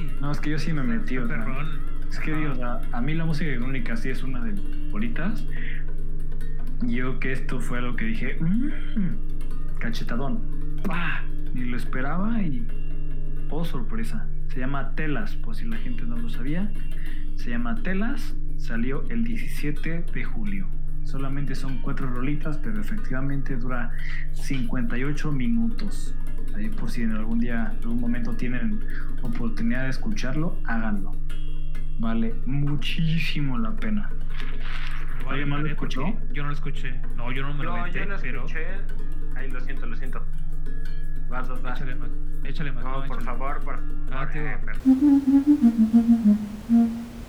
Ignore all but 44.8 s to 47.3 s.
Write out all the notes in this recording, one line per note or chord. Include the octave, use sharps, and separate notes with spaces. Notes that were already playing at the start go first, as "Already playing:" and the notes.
C4
D4
C#4
C4
C#4
D4
A#3
A3
A#3
A#3
G#3
A#3